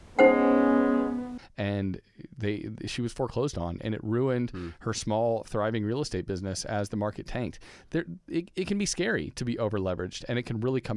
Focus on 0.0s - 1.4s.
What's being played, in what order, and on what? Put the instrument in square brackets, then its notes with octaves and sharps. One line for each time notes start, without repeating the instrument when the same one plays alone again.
[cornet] G#3 [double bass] B3 [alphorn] C#4 [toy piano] D#4 C5 F#5